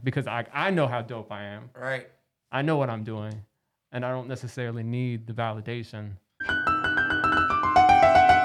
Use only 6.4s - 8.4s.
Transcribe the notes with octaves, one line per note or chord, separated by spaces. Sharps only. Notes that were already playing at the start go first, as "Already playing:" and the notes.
Already playing: G6
F#6
E6
F#6
G6
F#6
E6
F#6
E6
D6
C6
F#5
G5
E5
F#5
F#5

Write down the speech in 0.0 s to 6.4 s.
Because I I know how dope I am. Right. I know what I'm doing, and I don't necessarily need the validation